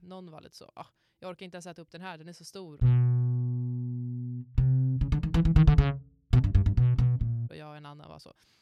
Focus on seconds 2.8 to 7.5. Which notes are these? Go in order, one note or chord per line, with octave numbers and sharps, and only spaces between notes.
B2
C3
C#3
D3
D#3
E3
E3
D#3
D3
C#3
B2
G2
G2
G2
B2
B2
A#2